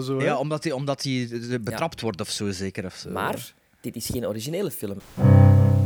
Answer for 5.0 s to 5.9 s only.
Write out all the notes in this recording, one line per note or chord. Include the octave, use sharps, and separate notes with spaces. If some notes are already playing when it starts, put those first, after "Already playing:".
G2 C3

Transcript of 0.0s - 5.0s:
Zo, hè. Ja, omdat hij, omdat hij eh, betrapt wordt of zo, zeker. Of zo. Maar dit is geen originele film.